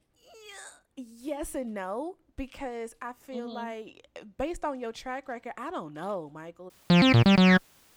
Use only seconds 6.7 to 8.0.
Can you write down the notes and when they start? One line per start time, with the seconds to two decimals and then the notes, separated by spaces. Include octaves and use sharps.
6.90 F3
7.02 C4
7.14 A#2
7.26 G3
7.38 F#3